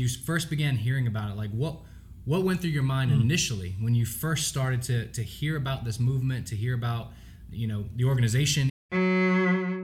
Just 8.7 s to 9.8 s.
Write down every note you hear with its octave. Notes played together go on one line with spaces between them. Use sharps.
F#3